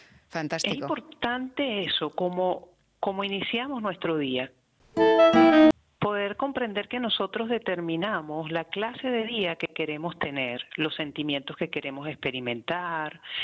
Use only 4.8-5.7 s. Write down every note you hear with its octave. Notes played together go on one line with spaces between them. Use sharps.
E4 A4
E5
A#3 E4 G5
D#4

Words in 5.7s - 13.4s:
poder comprender que nosotros determinamos la clase de día que queremos tener, los sentimientos que queremos experimentar,